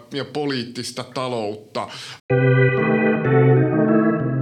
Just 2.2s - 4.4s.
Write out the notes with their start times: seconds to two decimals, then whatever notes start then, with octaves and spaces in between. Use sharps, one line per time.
2.30 C3 G4 B4
2.77 D#3 A3
3.25 C3 F#4 A4
3.56 D#4
3.72 D#3 A3
3.88 E4
4.20 C3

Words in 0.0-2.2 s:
ja poliittista taloutta